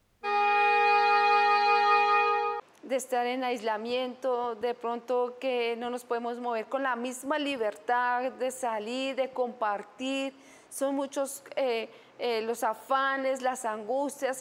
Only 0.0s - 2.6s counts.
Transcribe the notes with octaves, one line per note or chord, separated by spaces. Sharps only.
A#3 G#4 A#4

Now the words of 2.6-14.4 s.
de estar en aislamiento, de pronto que no nos podemos mover con la misma libertad de salir, de compartir. Son muchos eh, eh, los afanes, las angustias,